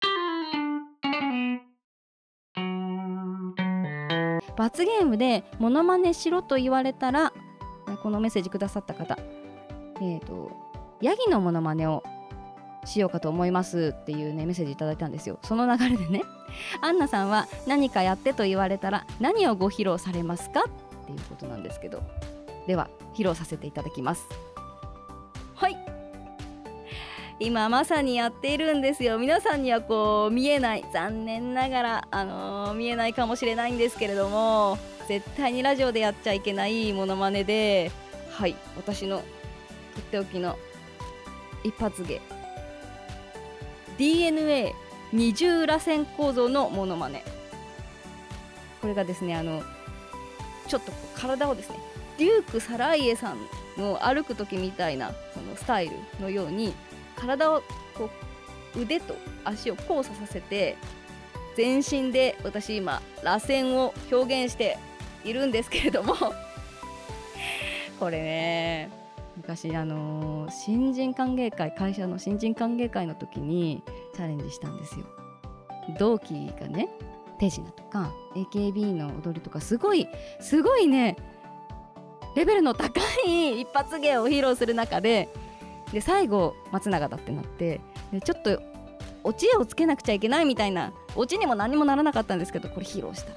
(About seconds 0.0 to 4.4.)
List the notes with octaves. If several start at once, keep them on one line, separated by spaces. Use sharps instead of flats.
G4
F4
E4
D#4
D4
C#4
D4
C#4
B3
F#3
F#3
D3
E3